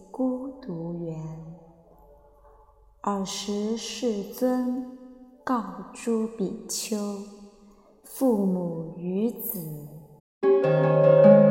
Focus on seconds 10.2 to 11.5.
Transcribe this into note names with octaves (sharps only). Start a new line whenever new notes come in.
C#4 G4
D#3 C5
C#4 C5
C#5
D#3 C5
C#5
G#3
C5